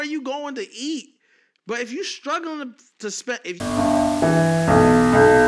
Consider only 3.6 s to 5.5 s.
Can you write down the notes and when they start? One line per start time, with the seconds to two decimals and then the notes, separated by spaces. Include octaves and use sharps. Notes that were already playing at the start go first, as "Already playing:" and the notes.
Already playing: G1
3.77 G2
4.22 E3
4.68 B1
5.13 B1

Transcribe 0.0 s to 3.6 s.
you going to eat, but if you struggling to, to spend, if